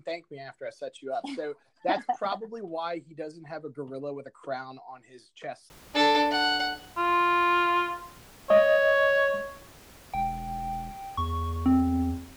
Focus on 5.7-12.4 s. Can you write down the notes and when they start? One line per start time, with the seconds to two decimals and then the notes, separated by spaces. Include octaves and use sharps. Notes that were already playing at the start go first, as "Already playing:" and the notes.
5.94 D4 A4
6.31 F#5
6.97 F4
8.50 C#5 D#5
10.14 E1 G5
11.17 E2 C#6
11.66 C4